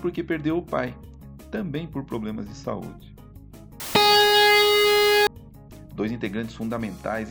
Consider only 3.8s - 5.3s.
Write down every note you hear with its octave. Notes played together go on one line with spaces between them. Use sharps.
G#4